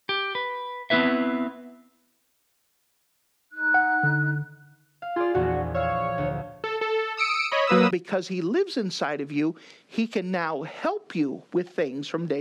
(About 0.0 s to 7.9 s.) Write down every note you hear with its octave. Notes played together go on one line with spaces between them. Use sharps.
G4
B4
B3 C4 E4 B4 E5
D#4 F#6
F#5
D3
F5
F4 G#4 D5
A#1 E2 F#4
C#5 F5 E6
D2
A4
A4
D#6 E6 C#7 D7
C#5 D#5 B5
F#3 A#3 B4 D#6 E6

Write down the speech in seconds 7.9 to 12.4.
Because He lives inside of you, He can now help you with things from day